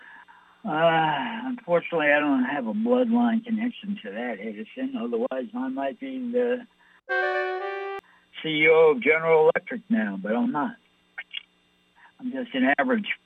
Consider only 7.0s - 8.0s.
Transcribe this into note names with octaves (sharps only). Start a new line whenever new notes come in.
F#4 C5
D5
D5
G4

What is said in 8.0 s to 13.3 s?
CEO of General Electric now, but I'm not. I'm just an average